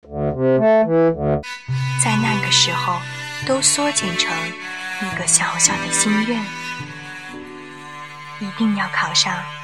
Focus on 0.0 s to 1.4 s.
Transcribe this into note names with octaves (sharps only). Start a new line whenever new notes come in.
D2
C3
A3
E3
D2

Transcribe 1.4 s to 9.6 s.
在那个时候都缩减成一个小小的心愿。一定要考上